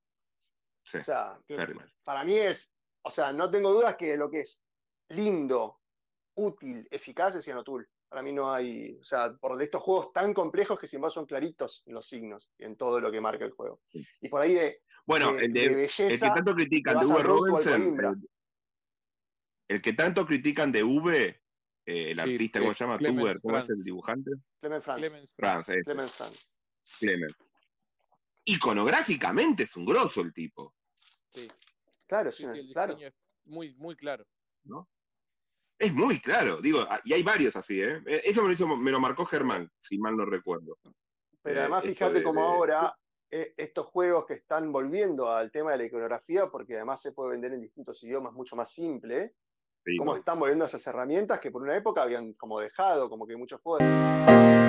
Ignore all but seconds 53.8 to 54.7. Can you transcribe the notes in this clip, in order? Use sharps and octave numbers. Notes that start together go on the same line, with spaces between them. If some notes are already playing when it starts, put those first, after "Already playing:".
Already playing: D#3 C4 G4 D#5
A#2 A#3 G4 C5 D#5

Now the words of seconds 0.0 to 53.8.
Sí, O sea, para mí es, o sea, no tengo dudas que lo que es lindo, útil, eficaz es O'Toole. Para mí no hay, o sea, por estos juegos tan complejos que sin embargo son claritos en los signos y en todo lo que marca el juego. Y por ahí de, Bueno, de- el, de, de el que belleza, tanto critican de V. Robinson, el, que tanto critican de V, eh, el Sí, artista, ¿cómo se llama? Tuber, ¿cómo es el dibujante? Clement Franz. Clemens Franz. Franz, eh, Clement Franz. Clemens. Iconográficamente es un grosso el tipo, Sí, Claro, sí, sí, sí, el claro. diseño es muy, muy claro. ¿no? Es muy claro, digo, ah, y hay varios así, ¿eh? Eh, Eso me lo, hizo, me lo marcó Germán, si mal no recuerdo. Pero Eh, además, fíjate de- cómo de- ahora eh, estos juegos que están volviendo al tema de la iconografía, porque además se puede vender en distintos idiomas mucho más simple, Sí, cómo no. están volviendo esas herramientas que por una época habían como dejado, como que muchos juegos